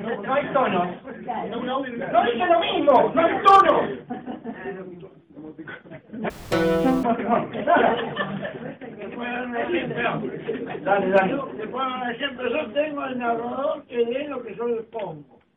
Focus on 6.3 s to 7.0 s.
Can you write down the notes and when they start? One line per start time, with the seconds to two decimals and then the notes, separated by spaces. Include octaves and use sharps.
6.51 E3 F#3
6.84 C4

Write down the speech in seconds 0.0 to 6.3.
No hay tono. No dice lo mismo, no hay tono.